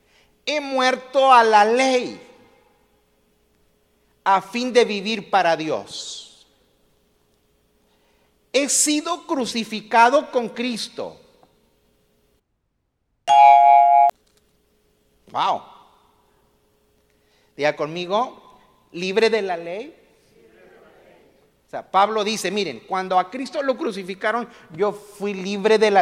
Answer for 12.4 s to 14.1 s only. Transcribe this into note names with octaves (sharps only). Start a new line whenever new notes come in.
F5 G#5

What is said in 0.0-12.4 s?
he muerto a la ley a fin de vivir para Dios. He sido crucificado con Cristo.